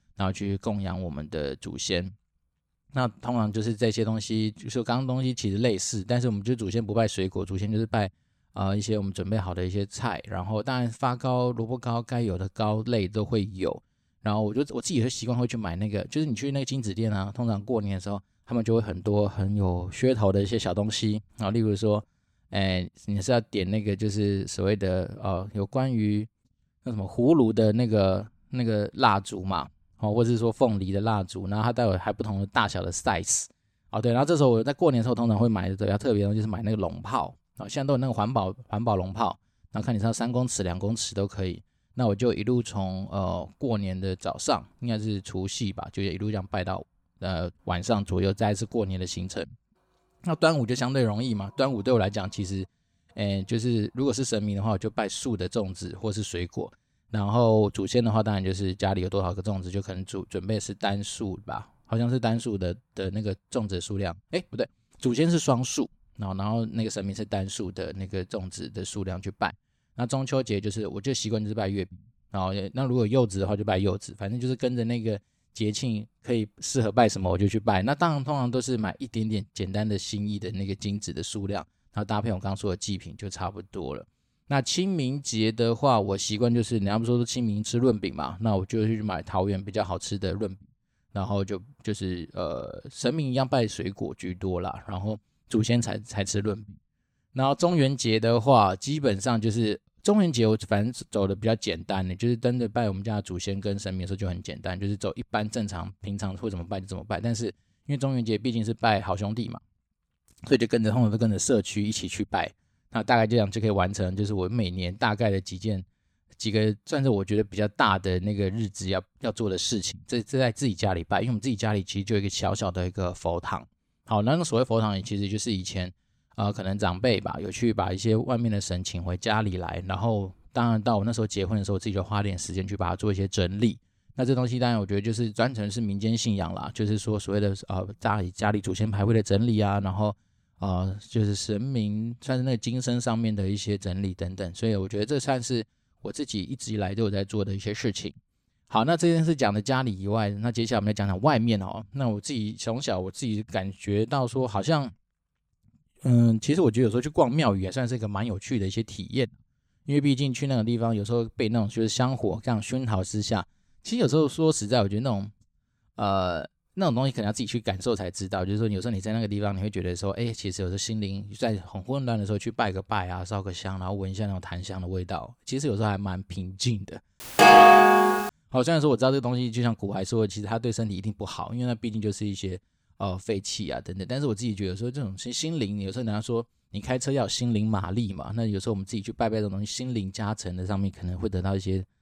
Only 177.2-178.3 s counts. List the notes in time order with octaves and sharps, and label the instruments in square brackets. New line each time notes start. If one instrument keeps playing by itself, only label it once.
[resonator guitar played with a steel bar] G#3 A#3 F#4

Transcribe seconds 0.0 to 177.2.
然后去供养我们的祖先。那通常就是这些东西，就是刚刚东西其实类似，但是我们就祖先不拜水果，祖先就是拜。啊、呃，一些我们准备好的一些菜，然后当然发糕、萝卜糕该有的糕类都会有。然后我就我自己会习惯会去买那个，就是你去那个金子店啊，通常过年的时候，他们就会很多很有噱头的一些小东西啊，例如说，哎，你是要点那个就是所谓的呃，有关于 那什么葫芦的那个那个蜡烛嘛，哦，或者是说凤梨的蜡烛，然后它带有还不同的大小的 size。哦，对，然后这时候我在过年的时候通常会买的比较特别的，就是买那个龙炮。啊，现在都有那个环保环保龙炮，然后看你是要三公尺、两公尺都可以。那我就一路从呃过年的早上，应该是除夕吧，就一路这样拜到呃晚上左右，再一次过年的行程。那端午就相对容易嘛，端午对我来讲，其实，诶，就是如果是神明的话，我就拜树的粽子或是水果。然后祖先的话，当然就是家里有多少个粽子，就可能准准备是单数吧，好像是单数的的那个粽子数量。哎，不对，祖先是双数。然后，然后那个神明是单数的那个粽子的数量去拜。那中秋节就是，我就习惯就是拜月饼。然后，那如果柚子的话就拜柚子，反正就是跟着那个节庆可以适合拜什么我就去拜。那当然，通常都是买一点点简单的心意的那个金纸的数量，然后搭配我刚刚说的祭品就差不多了。那清明节的话，我习惯就是，你要不说是清明吃润饼嘛，那我就去买桃园比较好吃的润饼，然后就就是呃神明一样拜水果居多啦，然后。祖先才才吃润饼，然后中元节的话，基本上就是中元节我反正走的比较简单的，就是真的拜我们家的祖先跟神明的时候就很简单，就是走一般正常平常会怎么拜就怎么拜。但是因为中元节毕竟是拜好兄弟嘛，所以就跟着他们都跟着社区一起去拜，那大概这样就可以完成，就是我每年大概的几件几个算是我觉得比较大的那个日子要要做的事情。这这在自己家里拜，因为我们自己家里其实就有一个小小的一个佛堂。好，那个所谓佛堂，也其实就是以前，呃，可能长辈吧，有去把一些外面的神请回家里来，然后当然到我那时候结婚的时候，自己就花点时间去把它做一些整理。那这东西当然我觉得就是专程是民间信仰啦，就是说所谓的呃家里家里祖先牌位的整理啊，然后呃就是神明算是那个金身上面的一些整理等等，所以我觉得这算是我自己一直以来都有在做的一些事情。好，那这件事讲的家里以外，那接下来我们来讲讲外面哦。那我自己从小我自己感觉到说，好像，嗯，其实我觉得有时候去逛庙宇也算是一个蛮有趣的一些体验，因为毕竟去那种地方，有时候被那种就是香火这样熏陶之下，其实有时候说实在，我觉得那种，呃，那种东西可能要自己去感受才知道。就是说，有时候你在那个地方，你会觉得说，哎，其实有时候心灵在很混乱的时候去拜个拜啊，烧个香，然后闻一下那种檀香的味道，其实有时候还蛮平静的。